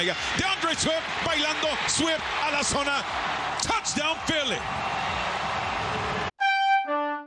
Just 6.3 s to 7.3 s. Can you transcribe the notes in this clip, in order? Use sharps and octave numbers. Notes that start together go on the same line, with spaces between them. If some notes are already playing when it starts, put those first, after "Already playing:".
G5
D4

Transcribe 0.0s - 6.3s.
ella. DeAndre Swift bailando. Swift a la zona. Touchdown Philly.